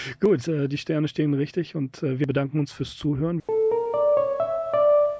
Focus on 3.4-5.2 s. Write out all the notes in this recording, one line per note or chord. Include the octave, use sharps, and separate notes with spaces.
A4
A#4
D5
C#5
E5
D5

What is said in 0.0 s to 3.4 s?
Gut, äh, die Sterne stehen richtig und äh, wir bedanken uns fürs Zuhören.